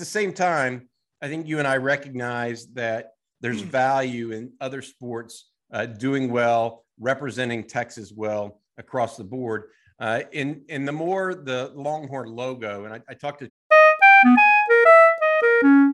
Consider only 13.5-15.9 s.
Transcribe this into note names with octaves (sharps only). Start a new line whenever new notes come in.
D#5
G5
B3
G#5
A#4
E5
D#5
A#4
C#4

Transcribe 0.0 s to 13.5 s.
same time, I think you and I recognize that there's value in other sports uh, doing well, representing Texas well across the board. Uh, in, in the more the Longhorn logo, and I, I talked to